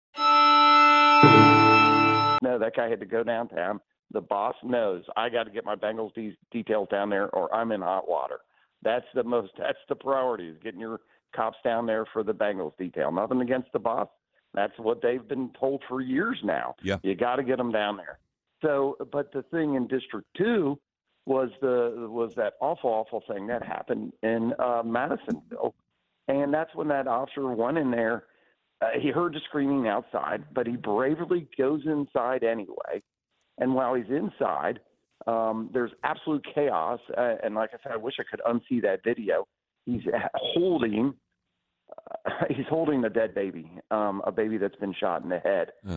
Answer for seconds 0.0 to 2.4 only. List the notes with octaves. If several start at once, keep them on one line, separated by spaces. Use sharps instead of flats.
D4 E6
A2 D3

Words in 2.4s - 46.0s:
No, that guy had to go downtown. The boss knows I got to get my Bengals de- details down there, or I'm in hot water. That's the most. That's the priority is getting your cops down there for the Bengals detail. Nothing against the boss. That's what they've been told for years now. Yeah. You got to get them down there. So, but the thing in District Two was the was that awful, awful thing that happened in uh, Madisonville, and that's when that officer went in there. Uh, he heard the screaming outside, but he bravely goes inside anyway. And while he's inside, um, there's absolute chaos. Uh, and like I said, I wish I could unsee that video. He's holding uh, he's holding a dead baby, um, a baby that's been shot in the head,